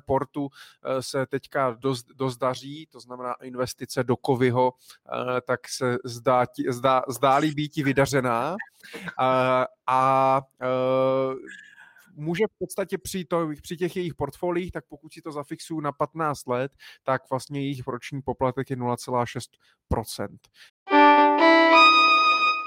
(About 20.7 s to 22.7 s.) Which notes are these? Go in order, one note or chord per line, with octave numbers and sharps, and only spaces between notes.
D4 G4
E4 B5
D#6